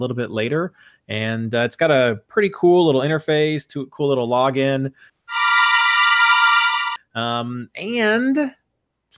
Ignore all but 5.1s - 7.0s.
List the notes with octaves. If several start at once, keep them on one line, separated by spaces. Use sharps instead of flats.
A#5 B5 D6 F6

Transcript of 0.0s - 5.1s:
little bit later, and uh, it's got a pretty cool little interface, to cool little login,